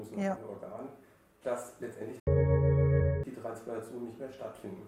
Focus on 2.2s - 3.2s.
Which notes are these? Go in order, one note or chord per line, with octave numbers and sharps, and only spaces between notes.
E2 C#3 G#4 A#4 C#5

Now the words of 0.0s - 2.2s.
müssen ja. auf ein Organ, dass letztendlich